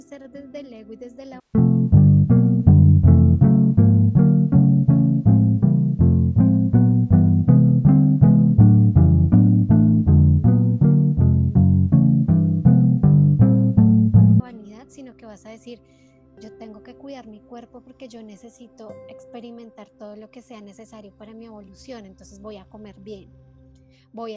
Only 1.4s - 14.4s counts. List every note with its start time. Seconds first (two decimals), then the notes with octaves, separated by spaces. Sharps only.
1.55 C3 F3 A3
1.92 G2 D3 G3
2.30 B2 F#3 A#3
2.67 F#2 D3 G3
3.03 F2 C3 E3 A3
3.41 C#3 F#3 A3
3.77 G#2 F3 A#3
4.15 D3 F#3 A#3
4.52 C#3 F#3 A3 C#4
4.88 C#3 E3 A3 C#4
5.26 A2 F3 G#3 C4
5.63 C#3 E3 G3 A#3
5.99 F2 C3 F3 A3
6.36 A2 F3 G#3 C4
6.73 A#2 F#3 B3
7.10 G2 E3 G3 B3
7.48 C3 E3 G#3 B3
7.85 D3 G3 C4
8.21 C3 E3 G#3 B3
8.58 A2 F#3 A3 D4
8.95 F2 C#3 E3 G3
9.32 A2 F#3 B3 D4
9.69 A2 E3 A3 D4
10.06 F2 D3 F3 G#3
10.44 A#2 F#3 B3
10.81 D3 F#3 A#3
11.17 F2 C3 F3 G#3
11.55 F#2 C#3 F#3
11.92 C#3 E3 A3 C#4
12.28 G2 E3 G3
12.65 C3 F3 G#3 B3
13.03 G2 D3 G3
13.39 A#2 G3 C4
13.77 A2 F#3 A3
14.14 A2 F3 G#3